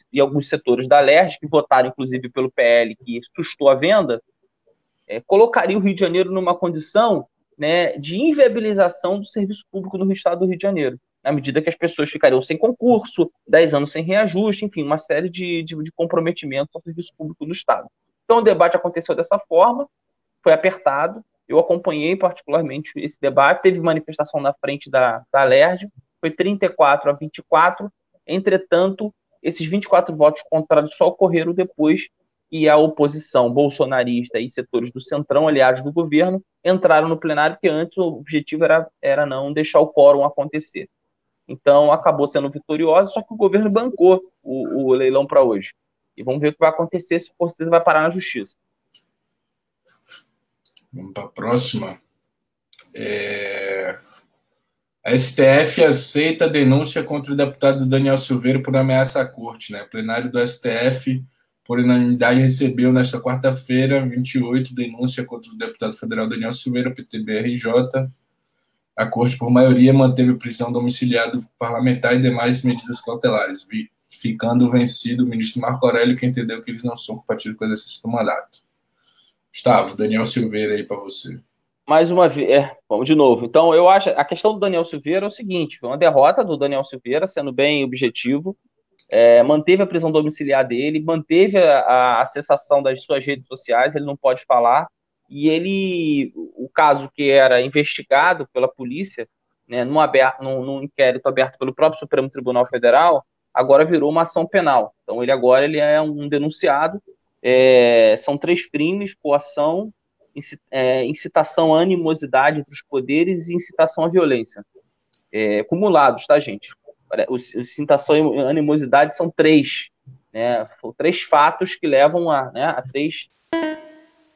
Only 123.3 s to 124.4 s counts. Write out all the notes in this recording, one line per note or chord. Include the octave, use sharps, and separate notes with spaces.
E4
D#4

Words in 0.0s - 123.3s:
e alguns setores da LERJ, que votaram inclusive pelo PL, que sustou a venda, é, colocaria o Rio de Janeiro numa condição né, de inviabilização do serviço público no estado do Rio de Janeiro, na medida que as pessoas ficariam sem concurso, 10 anos sem reajuste, enfim, uma série de, de, de comprometimentos ao serviço público no estado. Então, o debate aconteceu dessa forma, foi apertado, eu acompanhei particularmente esse debate, teve manifestação na frente da, da LERJ, foi 34 a 24, entretanto, esses 24 votos contrários só ocorreram depois que a oposição bolsonarista e setores do centrão, aliados do governo, entraram no plenário, porque antes o objetivo era, era não deixar o quórum acontecer. Então, acabou sendo vitoriosa, só que o governo bancou o, o leilão para hoje. E vamos ver o que vai acontecer se o vai parar na justiça. Vamos para a próxima. É... A STF aceita a denúncia contra o deputado Daniel Silveira por ameaça à corte. Né? O plenário do STF, por unanimidade, recebeu nesta quarta-feira, 28, denúncia contra o deputado federal Daniel Silveira, PTB-RJ. A corte, por maioria, manteve prisão domiciliar do parlamentar e demais medidas cautelares, ficando vencido o ministro Marco Aurélio, que entendeu que eles não são compatíveis com o exercício do mandato. Gustavo, Daniel Silveira aí para você. Mais uma vez, é, vamos de novo. Então, eu acho a questão do Daniel Silveira é o seguinte: foi uma derrota do Daniel Silveira, sendo bem objetivo, é, manteve a prisão domiciliar dele, manteve a, a cessação das suas redes sociais, ele não pode falar, e ele, o caso que era investigado pela polícia, né, num, aberto, num, num inquérito aberto pelo próprio Supremo Tribunal Federal, agora virou uma ação penal. Então, ele agora ele é um denunciado é, são três crimes: coação, é, incitação à animosidade entre os poderes e incitação à violência. É, acumulados, tá, gente? Incitação e animosidade são três, né? Três fatos que levam a, né, a três,